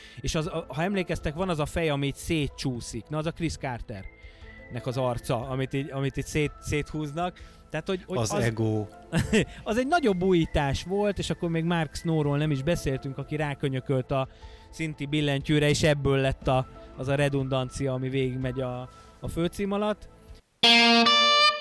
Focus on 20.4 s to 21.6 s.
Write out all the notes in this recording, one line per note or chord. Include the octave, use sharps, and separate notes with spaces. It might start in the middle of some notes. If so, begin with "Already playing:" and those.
A#3
D5